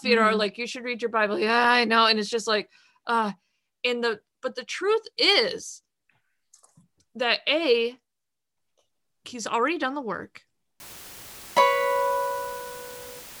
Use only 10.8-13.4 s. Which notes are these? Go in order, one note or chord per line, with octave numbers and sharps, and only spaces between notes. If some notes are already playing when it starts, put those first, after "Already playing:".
B4 C#5 B5